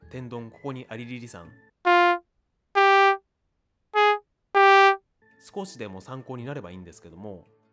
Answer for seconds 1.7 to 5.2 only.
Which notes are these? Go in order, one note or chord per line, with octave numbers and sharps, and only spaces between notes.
F4
G4
G#4
G4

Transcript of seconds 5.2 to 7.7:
少しでも参考になればいいんですけども。